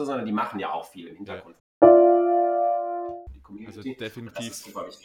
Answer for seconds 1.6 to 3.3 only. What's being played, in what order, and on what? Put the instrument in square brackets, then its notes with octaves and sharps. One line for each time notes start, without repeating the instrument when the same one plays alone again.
[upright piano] F4 D5 E5 F5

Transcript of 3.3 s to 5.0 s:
für die Community. Also definitiv,